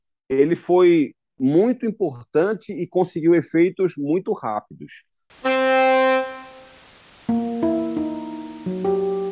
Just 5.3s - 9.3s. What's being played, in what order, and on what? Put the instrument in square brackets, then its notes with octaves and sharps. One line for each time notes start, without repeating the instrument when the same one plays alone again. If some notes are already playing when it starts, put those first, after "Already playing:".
[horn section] C4
[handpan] A#3
E4
D#4
F#3
G4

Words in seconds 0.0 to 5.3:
ele foi muito importante e conseguiu efeitos muito rápidos.